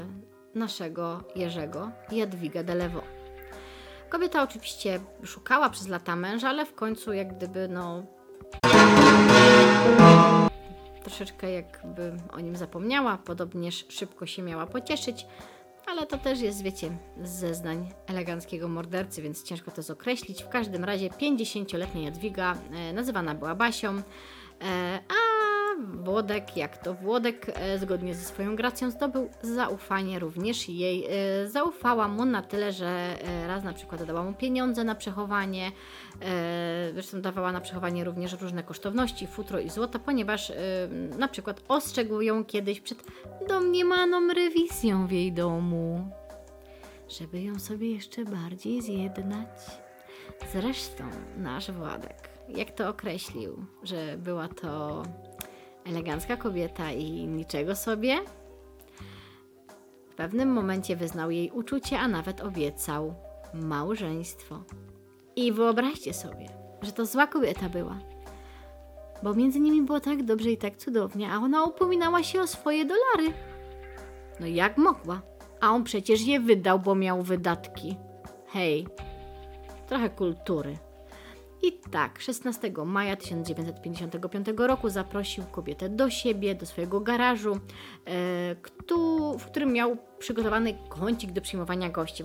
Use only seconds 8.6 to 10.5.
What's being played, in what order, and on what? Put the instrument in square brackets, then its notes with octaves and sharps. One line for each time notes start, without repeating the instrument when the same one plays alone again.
[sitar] A#2
[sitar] G#2 [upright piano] G#3
[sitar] F#2
G#2
A#2
[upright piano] A#3
[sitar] E3 [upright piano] G#3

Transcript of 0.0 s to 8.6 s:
y, naszego Jerzego, Jadwiga Delewo. Kobieta oczywiście szukała przez lata męża, ale w końcu jak gdyby no